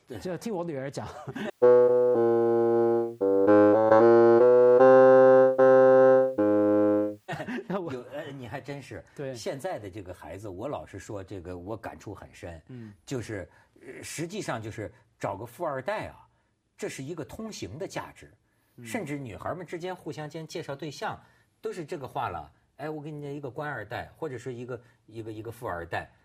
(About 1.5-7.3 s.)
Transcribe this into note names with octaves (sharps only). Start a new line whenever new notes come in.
B2
B2
A#2
G2
G#2
A2
A2
A#2
B2
C3
C3
G#2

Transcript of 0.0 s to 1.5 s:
就听我女儿讲，